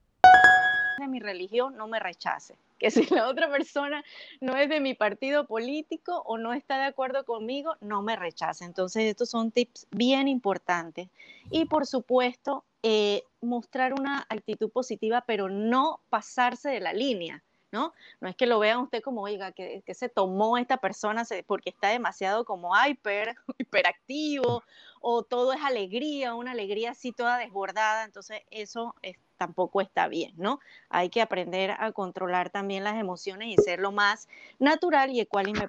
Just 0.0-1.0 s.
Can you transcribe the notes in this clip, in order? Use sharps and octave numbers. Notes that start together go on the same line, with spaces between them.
F#5
G#6
G#6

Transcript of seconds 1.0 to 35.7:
de mi religión, no me rechace. Que si la otra persona no es de mi partido político o no está de acuerdo conmigo, no me rechace. Entonces, estos son tips bien importantes. Y por supuesto, eh, mostrar una actitud positiva, pero no pasarse de la línea. ¿No? No es que lo vean usted como, oiga, que, se tomó esta persona porque está demasiado como hyper, hiperactivo, o todo es alegría, una alegría así toda desbordada, entonces eso tampoco está bien, ¿no? Hay que aprender a controlar también las emociones y ser lo más natural y ecuánime